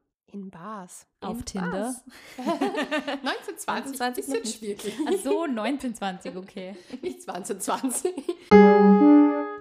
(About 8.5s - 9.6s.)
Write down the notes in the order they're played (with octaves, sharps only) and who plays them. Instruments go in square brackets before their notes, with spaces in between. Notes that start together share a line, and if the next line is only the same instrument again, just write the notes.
[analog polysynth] G3 [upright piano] G#4
[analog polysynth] D4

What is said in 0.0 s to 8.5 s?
In Bars. In Auf Tinder. Bars. 1920 1920 ist jetzt wirklich. Ach so, 1920, okay. Nicht 2020.